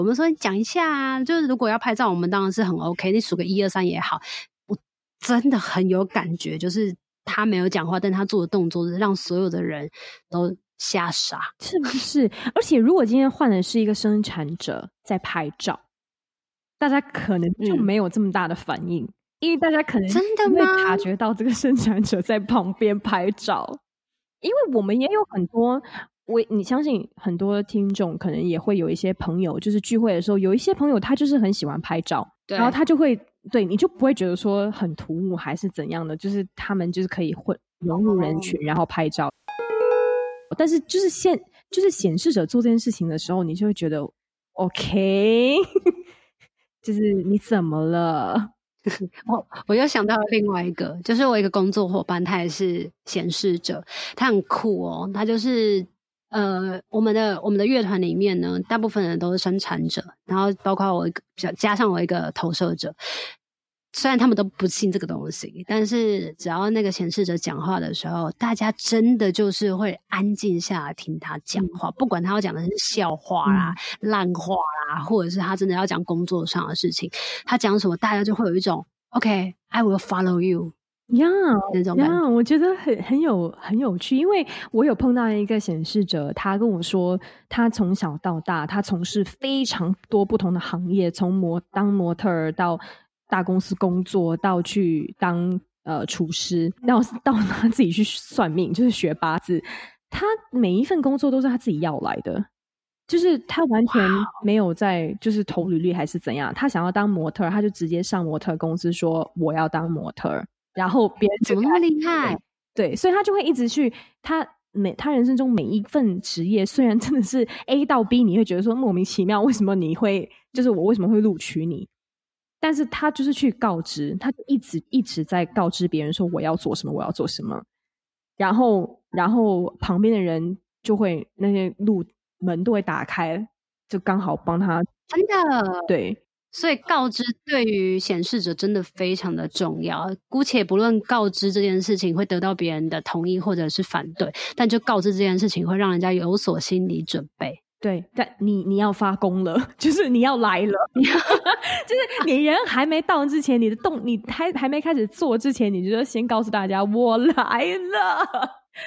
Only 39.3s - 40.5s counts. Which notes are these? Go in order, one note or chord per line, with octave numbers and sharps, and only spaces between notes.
G#5
A#4
A4
B4
G#5